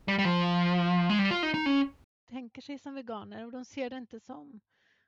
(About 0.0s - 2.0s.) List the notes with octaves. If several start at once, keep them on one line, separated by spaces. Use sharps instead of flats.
G3
G3
F3
G#3
G3
F4
D#4
D#4
C#4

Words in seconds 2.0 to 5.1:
tänker sig som veganer och de ser det inte som